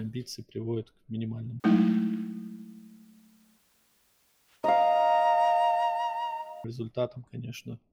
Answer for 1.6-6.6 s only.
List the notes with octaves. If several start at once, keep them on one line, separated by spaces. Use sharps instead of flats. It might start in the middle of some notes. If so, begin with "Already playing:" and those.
F#3 G#3 A3 D#4 E4
D#5 F5 A#5